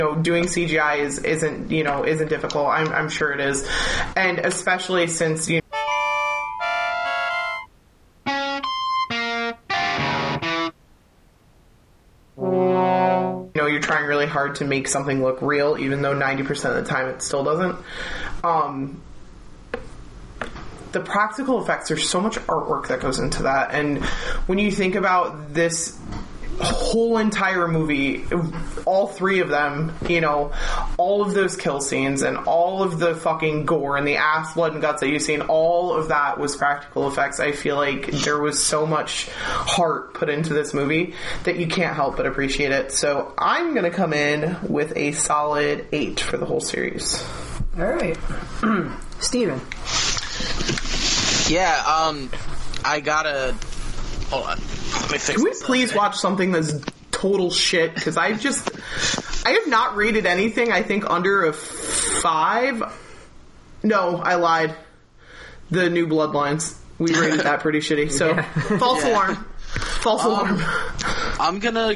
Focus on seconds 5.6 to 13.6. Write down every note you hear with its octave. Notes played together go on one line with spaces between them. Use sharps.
A4 D5 A5 D#7 G7
B5 D6 C7
D5 E5 F5
C#5 F#7
C6
C#4
C6
A#3
F4 G4
D#2 C#3
E3
C3 F#3